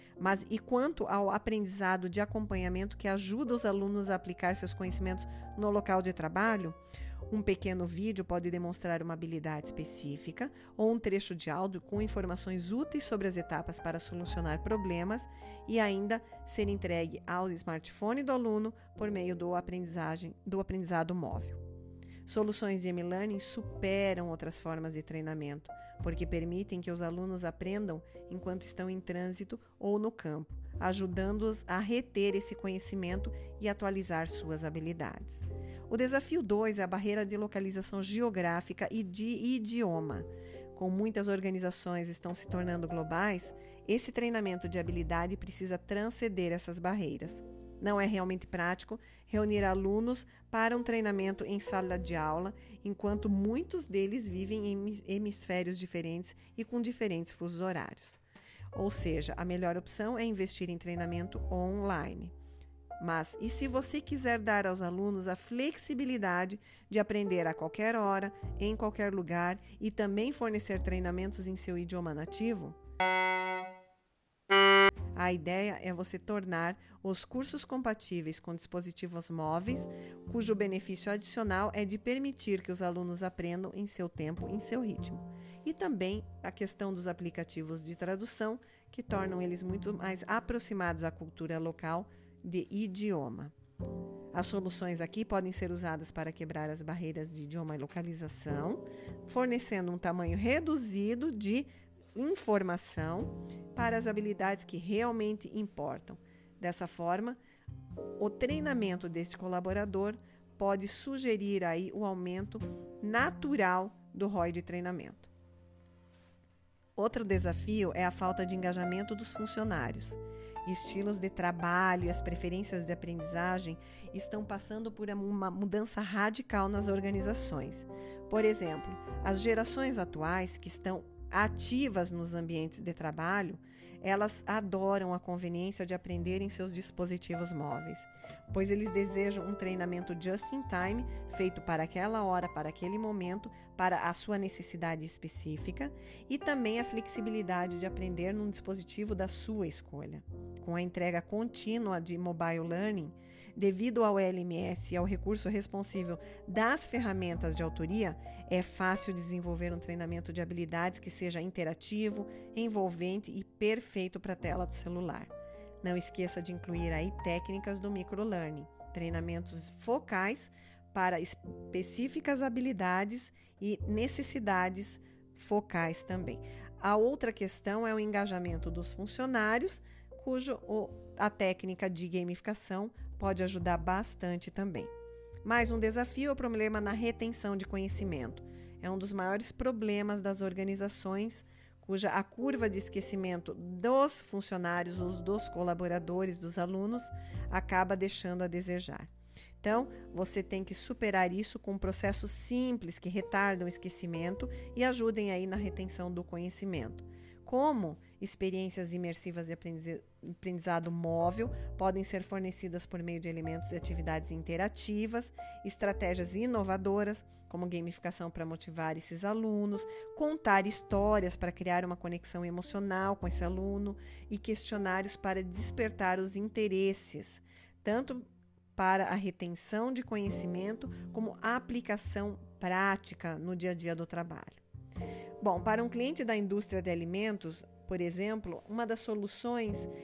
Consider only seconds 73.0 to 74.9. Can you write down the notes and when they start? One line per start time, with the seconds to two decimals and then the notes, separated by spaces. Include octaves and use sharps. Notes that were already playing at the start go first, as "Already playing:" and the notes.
Already playing: F#3
74.51 G3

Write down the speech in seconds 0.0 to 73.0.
Mas e quanto ao aprendizado de acompanhamento que ajuda os alunos a aplicar seus conhecimentos no local de trabalho? Um pequeno vídeo pode demonstrar uma habilidade específica ou um trecho de áudio com informações úteis sobre as etapas para solucionar problemas e ainda ser entregue ao smartphone do aluno por meio do, aprendizagem, do aprendizado móvel. Soluções de e-learning superam outras formas de treinamento, porque permitem que os alunos aprendam enquanto estão em trânsito ou no campo, ajudando-os a reter esse conhecimento e atualizar suas habilidades. O desafio 2 é a barreira de localização geográfica e de idioma. Como muitas organizações estão se tornando globais, esse treinamento de habilidade precisa transcender essas barreiras. Não é realmente prático reunir alunos para um treinamento em sala de aula, enquanto muitos deles vivem em hemisférios diferentes e com diferentes fusos horários. Ou seja, a melhor opção é investir em treinamento online. Mas e se você quiser dar aos alunos a flexibilidade de aprender a qualquer hora, em qualquer lugar e também fornecer treinamentos em seu idioma nativo?